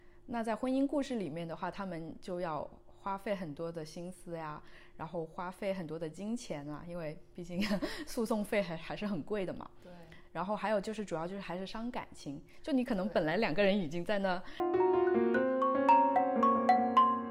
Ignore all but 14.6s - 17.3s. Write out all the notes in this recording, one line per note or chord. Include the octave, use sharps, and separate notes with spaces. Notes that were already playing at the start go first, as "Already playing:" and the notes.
Already playing: D#4 F4 F#5
F#4
A#5
F4
F#6
A#3
C4 F#6
C#6
C#4
A#5
C4 F#5
A#3
C#6
A#3
F#5
A#3
C6